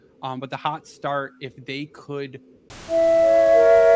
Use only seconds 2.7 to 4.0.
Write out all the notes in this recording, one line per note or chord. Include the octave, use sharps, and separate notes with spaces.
E4 E5
C#5
A#4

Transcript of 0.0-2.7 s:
Um, but the hot start, if they could